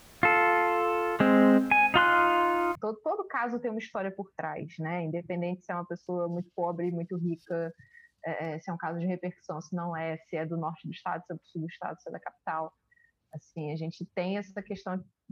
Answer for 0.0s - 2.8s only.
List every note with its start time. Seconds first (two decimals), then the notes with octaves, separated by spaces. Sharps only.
0.23 F4 A4
1.20 G#3 C4
1.71 G#5
1.94 D#4 F4 C6 F#6